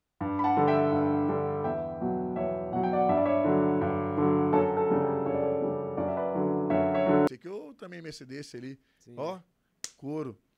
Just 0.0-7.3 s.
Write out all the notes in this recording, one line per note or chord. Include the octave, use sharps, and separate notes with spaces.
G2
B5
F#5 A5
D3 G3
E5 G5
G2
D3 G3
E2 E5 G5
B2 F#3
E2 C#5 E5
B2 F#3 F#5
G5
D5 F#5
G2 E5
D5
C#5 E5
D3 F#3
G2
D3 F#3
F#2 A4 C#5
A4
C#3 G3
G4
F#2 C#5
D5
A4 C#5
C#3 G3
F#2 D5
E5
B4 D5
D3 F#3
F#2 C#5 E5
C#5 E5
D3 F#3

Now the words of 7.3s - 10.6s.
ser que eu também me excedesse ali. Sim. Ó, couro.